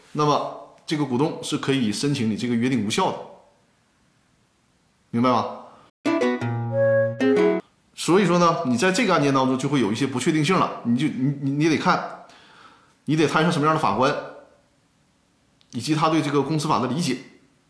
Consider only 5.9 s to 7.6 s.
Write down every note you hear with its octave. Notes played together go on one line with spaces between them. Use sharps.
D4 E4
B3 F#4 B4
A#2
C#5
C4 G#4
F#3 E4